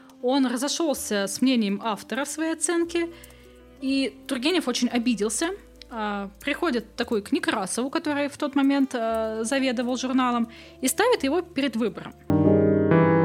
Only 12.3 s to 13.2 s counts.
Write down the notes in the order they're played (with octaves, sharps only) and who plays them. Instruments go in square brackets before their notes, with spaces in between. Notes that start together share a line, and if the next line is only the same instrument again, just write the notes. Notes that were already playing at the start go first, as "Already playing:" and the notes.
Already playing: [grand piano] G2 [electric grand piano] D#3
[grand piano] G3 C#4 G#4 D#5
[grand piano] G2 [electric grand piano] E3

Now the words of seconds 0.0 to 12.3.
Он разошелся с мнением автора в своей оценке, и Тургенев очень обиделся– а, приходит такой к Некрасову, который в тот момент а, заведовал журналом, и ставит его перед выбором.